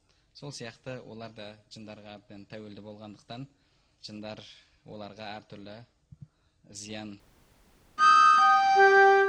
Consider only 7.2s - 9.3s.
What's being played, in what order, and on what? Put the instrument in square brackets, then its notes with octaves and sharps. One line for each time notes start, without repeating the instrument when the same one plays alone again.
[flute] D#6 [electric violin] E6 G6
[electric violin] G5
[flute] G4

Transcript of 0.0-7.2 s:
Сол сияқты олар да жындарға әбден тәуелді болғандықтан жындар оларға әртүрлі зиян